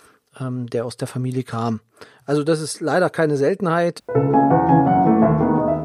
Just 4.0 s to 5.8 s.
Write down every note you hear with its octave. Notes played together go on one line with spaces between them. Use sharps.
B4
C#2 A4
C#3 G#3 G#5
E2 F#5
C#3 E3 G#5
F#2 F#5
E3 A3
D#2 E5
D#3 G#3 B3
D#2 D#5
E5